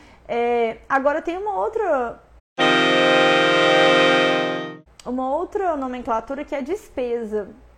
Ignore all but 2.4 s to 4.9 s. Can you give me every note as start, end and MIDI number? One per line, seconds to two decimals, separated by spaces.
2.60 4.77 48
2.60 4.77 51
2.60 4.77 53
2.60 4.77 60
2.60 4.77 75